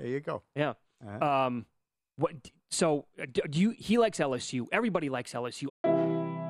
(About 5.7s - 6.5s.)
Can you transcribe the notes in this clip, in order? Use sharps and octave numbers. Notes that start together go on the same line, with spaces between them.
C3 E3 G3 E4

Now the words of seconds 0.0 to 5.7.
There you go. Yeah. Uh-huh. Um, what? So uh, do you? He likes LSU. Everybody likes LSU.